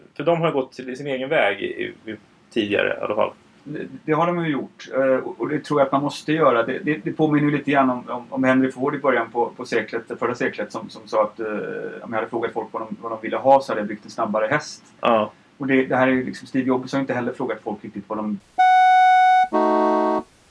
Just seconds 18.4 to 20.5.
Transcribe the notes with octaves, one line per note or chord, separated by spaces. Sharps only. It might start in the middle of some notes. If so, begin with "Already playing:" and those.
F#5
A3 D#4 F#4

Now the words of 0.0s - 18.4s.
för de har gått sin egen väg i, i, tidigare i alla fall. Det, det, har de ju gjort eh, och det tror jag att man måste göra. Det, det, det påminner lite grann om, om, om Henry Ford i början på, på seklet, förra seklet som, som sa att uh, om jag hade frågat folk vad de, vad de ville ha så hade jag byggt en snabbare häst. Ja. Och det, här är liksom, Steve Jobs har inte heller frågat folk riktigt vad de